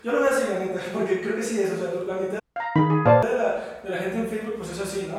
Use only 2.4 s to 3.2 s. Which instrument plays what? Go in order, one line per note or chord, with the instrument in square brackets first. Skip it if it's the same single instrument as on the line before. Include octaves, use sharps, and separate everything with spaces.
[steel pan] F5 A#5
[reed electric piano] D#3 D#4 [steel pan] G#4 B5
[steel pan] G#4
[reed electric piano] A#2 C5 D5 [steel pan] B4 F5 A5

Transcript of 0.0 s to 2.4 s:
yo lo veo así, la neta, porque creo que sí es, o sea, la mitad